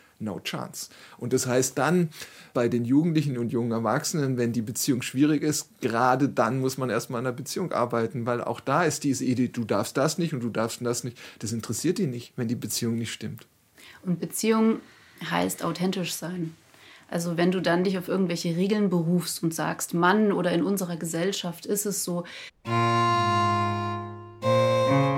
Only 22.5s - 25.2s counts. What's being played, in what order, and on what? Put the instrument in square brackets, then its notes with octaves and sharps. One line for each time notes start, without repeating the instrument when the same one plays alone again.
[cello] A#2 [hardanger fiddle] F4
[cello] G#2
[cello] A#2 [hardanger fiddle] C5
[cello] C#3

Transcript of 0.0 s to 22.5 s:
no chance. Und das heißt dann bei den Jugendlichen und jungen Erwachsenen, wenn die Beziehung schwierig ist, gerade dann muss man erstmal an der Beziehung arbeiten, weil auch da ist diese Idee, du darfst das nicht und du darfst das nicht, das interessiert die nicht, wenn die Beziehung nicht stimmt. Und Beziehung heißt authentisch sein. Also wenn du dann dich auf irgendwelche Regeln berufst und sagst, Mann oder in unserer Gesellschaft ist es so,